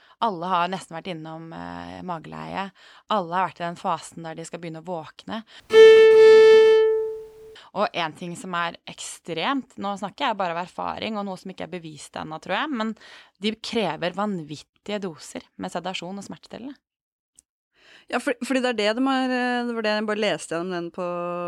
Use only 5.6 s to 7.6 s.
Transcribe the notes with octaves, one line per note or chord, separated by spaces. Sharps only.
A4
A4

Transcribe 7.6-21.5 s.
Og en ting som er ekstremt Nå snakker jeg bare av erfaring, og noe som ikke er bevist ennå, tror jeg, men de krever vanvittige doser med sedasjon og smertestillende. Ja, for, fordi det er det de har eh, Det var det jeg bare leste gjennom den på